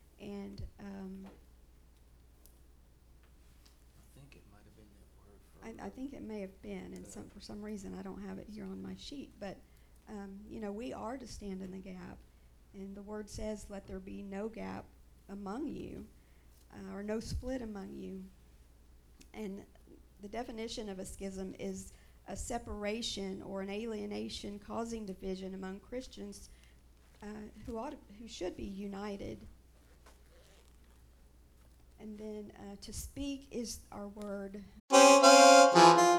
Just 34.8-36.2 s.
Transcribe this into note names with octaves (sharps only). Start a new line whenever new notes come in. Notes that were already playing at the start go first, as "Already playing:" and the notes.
C4 C#4 G4
C4 C#4 F5
E3 F3 G#4
F4